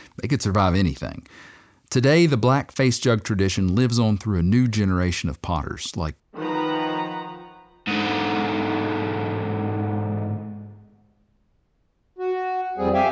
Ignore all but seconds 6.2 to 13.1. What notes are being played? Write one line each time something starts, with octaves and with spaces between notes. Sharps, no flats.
D#3 F3 B4 F#5 A#5
G#2 D3
F#4
F2 G3 C4 G#4
G4 E5 F5 G5 G#5